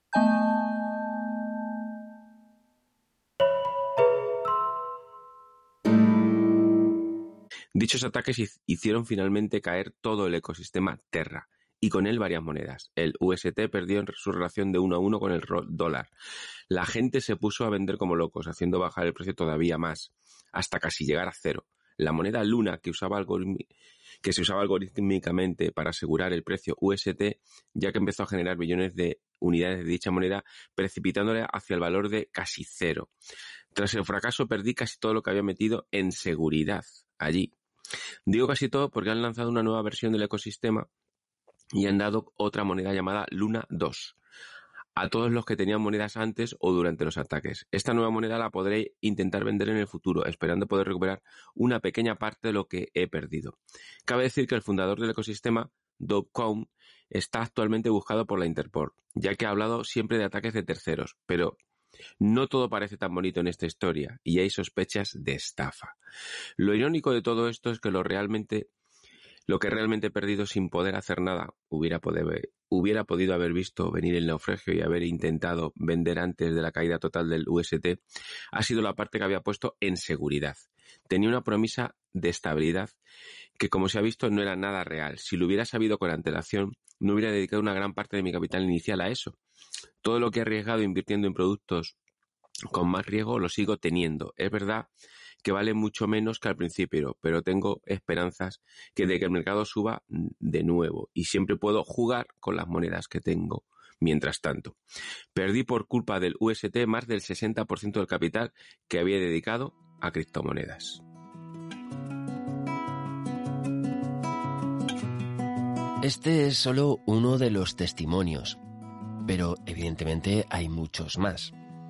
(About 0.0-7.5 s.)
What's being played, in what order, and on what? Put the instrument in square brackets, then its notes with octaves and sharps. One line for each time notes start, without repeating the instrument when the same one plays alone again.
[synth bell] A3 B3 D#5 G#5 A5 G6
[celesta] C#5 E5 B5
B5
G#4 B4 E5 A#5
C6 E6
[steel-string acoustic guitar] A2 G3 G#3 D#4 E4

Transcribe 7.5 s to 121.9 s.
Dichos ataques hicieron finalmente caer todo el ecosistema Terra y con él varias monedas. El UST perdió su relación de uno a uno con el dólar. La gente se puso a vender como locos, haciendo bajar el precio todavía más, hasta casi llegar a cero. La moneda Luna que usaba que se usaba algorítmicamente para asegurar el precio UST, ya que empezó a generar millones de unidades de dicha moneda, precipitándole hacia el valor de casi cero. Tras el fracaso perdí casi todo lo que había metido en seguridad allí. Digo casi todo porque han lanzado una nueva versión del ecosistema y han dado otra moneda llamada Luna 2 a todos los que tenían monedas antes o durante los ataques. Esta nueva moneda la podré intentar vender en el futuro, esperando poder recuperar una pequeña parte de lo que he perdido. Cabe decir que el fundador del ecosistema, Dogcom, está actualmente buscado por la Interpol, ya que ha hablado siempre de ataques de terceros, pero no todo parece tan bonito en esta historia y hay sospechas de estafa. Lo irónico de todo esto es que lo realmente lo que realmente perdido sin poder hacer nada hubiera hubiera podido haber visto venir el naufragio y haber intentado vender antes de la caída total del UST ha sido la parte que había puesto en seguridad. Tenía una promesa de estabilidad que como se ha visto no era nada real. Si lo hubiera sabido con antelación, no hubiera dedicado una gran parte de mi capital inicial a eso. Todo lo que he arriesgado invirtiendo en productos con más riesgo lo sigo teniendo. Es verdad que vale mucho menos que al principio, pero tengo esperanzas que de que el mercado suba de nuevo y siempre puedo jugar con las monedas que tengo. Mientras tanto, perdí por culpa del UST más del 60% del capital que había dedicado a criptomonedas. Este es solo uno de los testimonios, pero evidentemente hay muchos más.